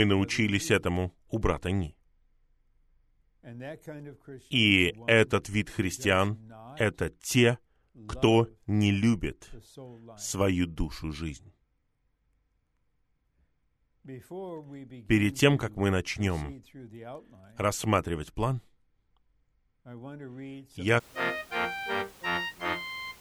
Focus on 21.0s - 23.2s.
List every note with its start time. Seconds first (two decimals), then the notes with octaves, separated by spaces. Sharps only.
21.15 C3 F3 A#3 F4 D#5
21.51 F2 F3 A#3 F4 G5
21.88 G2 G3 A#3
22.23 F2 F3 C4 A#5
22.59 F2 F3 D#4 C6